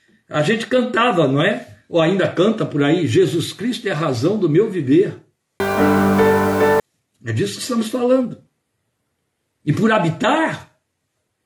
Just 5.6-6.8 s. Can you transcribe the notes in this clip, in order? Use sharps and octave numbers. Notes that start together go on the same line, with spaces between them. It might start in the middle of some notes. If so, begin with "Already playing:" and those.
Already playing: G1 G4
G2 D3 G3
G1 A4
D3 G3 A4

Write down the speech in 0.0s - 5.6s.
A gente cantava, não é? Ou ainda canta por aí, Jesus Cristo é a razão do meu viver.